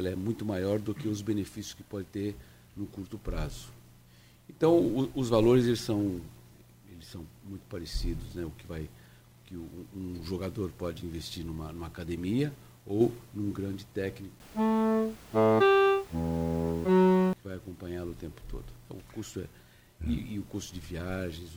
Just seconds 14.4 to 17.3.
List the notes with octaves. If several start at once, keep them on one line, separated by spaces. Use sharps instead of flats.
A3
A2
G4
E2
F#3